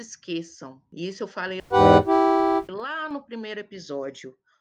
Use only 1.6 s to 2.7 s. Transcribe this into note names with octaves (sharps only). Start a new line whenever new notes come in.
E2 G#2 G4 B4 F#5
E4 G4